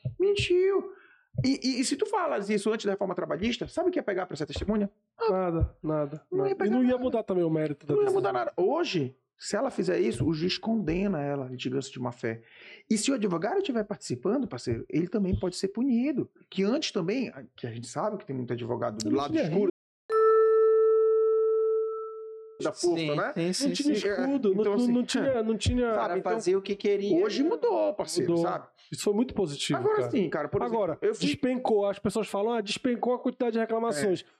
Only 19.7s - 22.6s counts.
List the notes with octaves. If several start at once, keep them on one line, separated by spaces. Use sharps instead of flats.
A4 E6